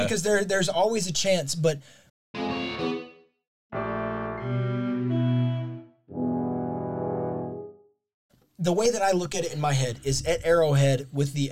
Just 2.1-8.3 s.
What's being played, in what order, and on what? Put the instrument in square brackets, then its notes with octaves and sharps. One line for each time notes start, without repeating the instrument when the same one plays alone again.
[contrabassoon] F2 [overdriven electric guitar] G#3
[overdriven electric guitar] D2 C#5
[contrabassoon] E2 [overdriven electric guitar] B3
[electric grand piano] A#1 G4 D5 [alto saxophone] A3
[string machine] B2 [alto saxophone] G3 [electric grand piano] C7
[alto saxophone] E4
[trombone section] E2 G2 B2 G#4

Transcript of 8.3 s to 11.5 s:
the way that I look at it in my head is at Arrowhead with the